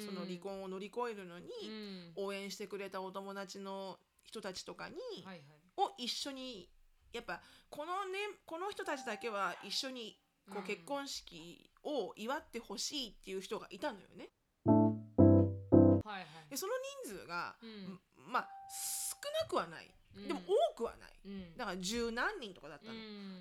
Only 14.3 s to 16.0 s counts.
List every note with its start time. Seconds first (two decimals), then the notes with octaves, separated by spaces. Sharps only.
14.65 A2 A3 D4
15.18 G2 E3 C4 E4
15.72 G2 E3 C4 E4